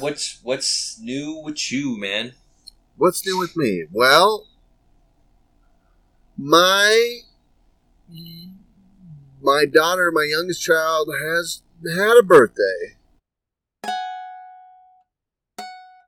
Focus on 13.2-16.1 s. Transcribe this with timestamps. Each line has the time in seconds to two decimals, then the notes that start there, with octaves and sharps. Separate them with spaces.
13.84 F#5 G#5
15.58 F#5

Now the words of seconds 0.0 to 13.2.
What's what's new with you, man? What's new with me? Well, my my daughter, my youngest child, has had a birthday,